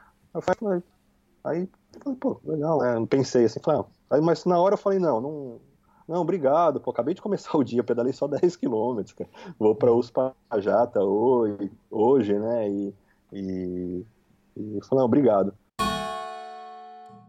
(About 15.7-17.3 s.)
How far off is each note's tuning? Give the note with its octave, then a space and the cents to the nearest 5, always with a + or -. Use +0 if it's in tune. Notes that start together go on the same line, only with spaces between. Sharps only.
A3 +0 F#4 -20 G#5 -20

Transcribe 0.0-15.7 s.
Eu falei, aí, pô, legal, né? Pensei assim, falei, ah, aí, mas na hora eu falei, não, não, não, obrigado, pô, acabei de começar o dia, pedalei só 10 quilômetros. Vou pra Uspajata hoje, hoje, né? E, e, e eu falei, não, obrigado.